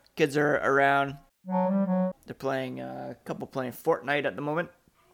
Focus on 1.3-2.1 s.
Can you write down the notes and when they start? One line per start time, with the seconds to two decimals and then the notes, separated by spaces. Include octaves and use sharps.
1.48 F3 F#3
1.67 F3 G3
1.86 F3 F#3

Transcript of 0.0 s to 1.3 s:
Kids are around.